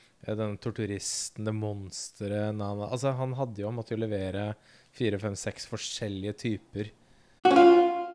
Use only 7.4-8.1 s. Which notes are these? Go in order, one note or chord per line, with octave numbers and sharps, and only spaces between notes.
F#4
C#4
F4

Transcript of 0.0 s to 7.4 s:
eh, denne torturisten, det monsteret. Altså, han hadde jo måttet jo levere fire, fem, seks forskjellige typer